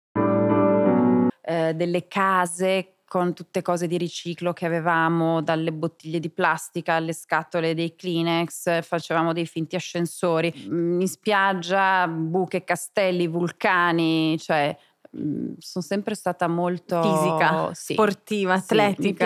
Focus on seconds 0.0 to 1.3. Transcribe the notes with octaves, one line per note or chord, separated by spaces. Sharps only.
A2 G3 D4 A4
A2 G3 D4 A4
B2 F#3 C#4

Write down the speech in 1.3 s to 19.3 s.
eh, delle case con tutte cose di riciclo che avevamo, dalle bottiglie di plastica alle scatole dei Kleenex, facevamo dei finti ascensori, in spiaggia, buche, castelli, vulcani, cioè mm, sono sempre stata molto Fisica, sì, sportiva, sì, mi atletica.